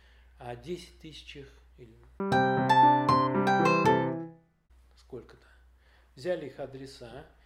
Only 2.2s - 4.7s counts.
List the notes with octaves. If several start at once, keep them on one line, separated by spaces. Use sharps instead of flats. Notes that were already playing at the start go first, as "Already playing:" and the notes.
Already playing: G3
C3 G5
C3
A5
D4
C3 C6
G3
G5
E3
C5
C3 A4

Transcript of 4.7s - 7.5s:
сколько-то. Взяли их адреса